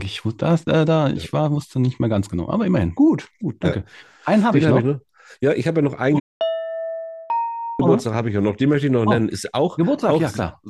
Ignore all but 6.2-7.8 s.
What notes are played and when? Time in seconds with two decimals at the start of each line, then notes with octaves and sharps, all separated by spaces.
6.41 E5
7.30 A#5